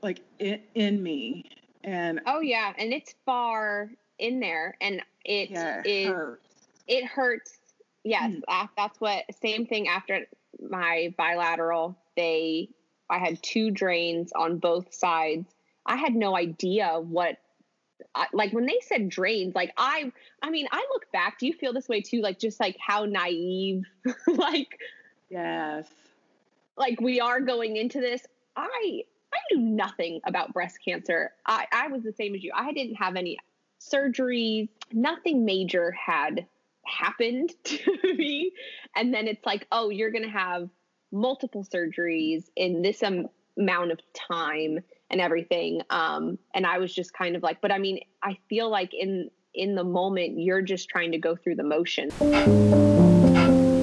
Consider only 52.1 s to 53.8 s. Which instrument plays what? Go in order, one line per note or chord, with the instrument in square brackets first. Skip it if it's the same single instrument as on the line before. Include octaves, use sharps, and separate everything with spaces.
[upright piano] D4
G#2
D4
F3
C4
C4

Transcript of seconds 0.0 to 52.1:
Like in, in me. And oh yeah. And it's far in there. And it, yeah, it is, hurts. it hurts. Yes. Mm. that's what same thing after my bilateral, they I had two drains on both sides. I had no idea what like when they said drains like i i mean i look back. Do you feel this way too? Like just like how naive like yes like we are going into this i i knew nothing about breast cancer i i was the same as you i didn't have any surgeries nothing major had happened to me. And then it's like, oh, you're going to have multiple surgeries in this amount of time and everything. Um, and I was just kind of like, but I mean, I feel like in in the moment you're just trying to go through the motion.